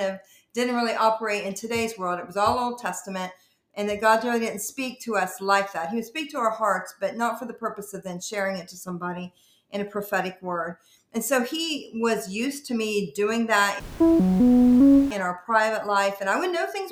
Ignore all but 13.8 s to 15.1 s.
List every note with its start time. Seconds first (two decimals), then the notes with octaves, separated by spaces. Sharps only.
14.00 E4
14.20 F#3
14.40 B3
14.80 C#4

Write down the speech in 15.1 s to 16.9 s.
in our private life, and I would know things